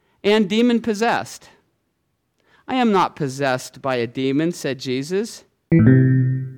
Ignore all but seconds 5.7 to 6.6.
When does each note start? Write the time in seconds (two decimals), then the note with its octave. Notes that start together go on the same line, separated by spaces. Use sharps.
5.72 E3
5.79 A2
5.87 C3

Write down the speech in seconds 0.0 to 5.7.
and demon possessed? I am not possessed by a demon, said Jesus,